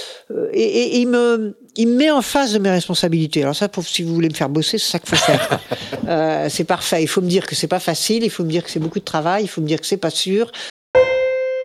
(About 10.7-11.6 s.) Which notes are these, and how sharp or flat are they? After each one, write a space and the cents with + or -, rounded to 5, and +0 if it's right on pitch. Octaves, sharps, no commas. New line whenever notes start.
C5 -15